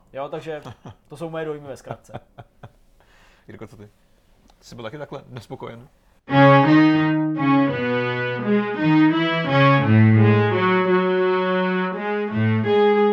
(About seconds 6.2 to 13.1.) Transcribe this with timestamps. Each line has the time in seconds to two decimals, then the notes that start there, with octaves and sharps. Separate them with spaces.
6.31 C#3 C#4
6.67 D#3 D#4
7.38 C#3 C#4
7.73 B2 B3
8.44 G#3
8.79 D#3 D#4
9.14 E3 E4
9.50 C#3 C#4
9.86 A2 A3
10.21 G#3
10.56 F#3
10.91 F#3
11.98 G#3
12.33 A2 A3
12.68 G#3 G#4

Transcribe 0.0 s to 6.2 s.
Jo, takže to jsou moje dojmy ve zkratce. Jirko, co ty? Jsi byl taky takhle nespokojen?